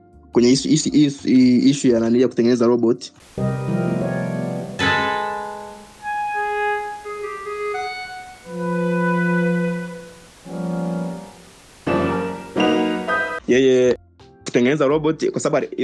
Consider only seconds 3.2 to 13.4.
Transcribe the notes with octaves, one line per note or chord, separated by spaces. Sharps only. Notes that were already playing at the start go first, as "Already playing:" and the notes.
C3 G3 G4 A#4 B4 D#5
D#3 F3 G3 E4 G4 A#4
G3 A3 B3 E4
G4 C#5 D5
B3
G#3 A4 B4 A5
G#5
G#4
G#4
G4
G#4
F#5
F3 B4
F3 G3 A#3 B3 C#4
F#1 E3 F3 G3 D5 E7
A#4
F#3 A#3 D#4 B4 F#5 F7
B4 E5 D#6 G6